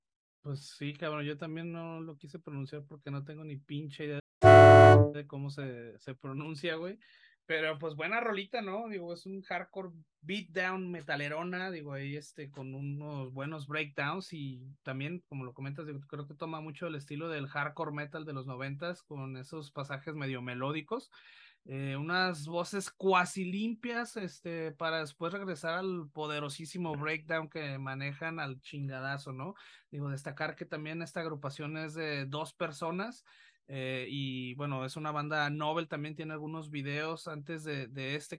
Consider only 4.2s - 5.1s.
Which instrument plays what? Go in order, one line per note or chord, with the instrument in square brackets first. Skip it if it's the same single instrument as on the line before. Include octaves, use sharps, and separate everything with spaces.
[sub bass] G#2 [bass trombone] D3 [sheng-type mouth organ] F#4 [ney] E5